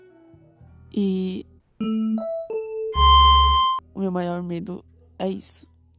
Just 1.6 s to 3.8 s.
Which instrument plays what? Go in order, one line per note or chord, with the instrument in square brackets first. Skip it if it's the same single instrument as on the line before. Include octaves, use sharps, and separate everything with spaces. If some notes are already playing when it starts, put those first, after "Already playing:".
[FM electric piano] A3
E5
A4
[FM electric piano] C#2 [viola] C6